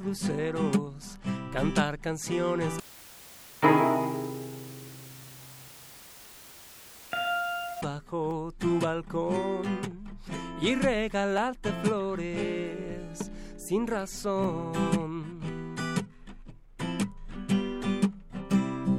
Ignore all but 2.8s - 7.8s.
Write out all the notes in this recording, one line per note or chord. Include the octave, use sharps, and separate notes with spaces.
C3 D#3 E4 G#4
F5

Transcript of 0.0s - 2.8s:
luceros, cantar canciones